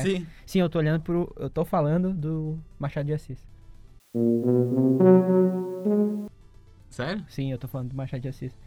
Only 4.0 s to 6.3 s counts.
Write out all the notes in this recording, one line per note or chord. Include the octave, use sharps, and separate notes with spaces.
A#2
B2
C3
F#3
F#3
G#3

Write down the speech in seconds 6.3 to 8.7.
Sério? Sim, eu tô falando do Machado de Assis.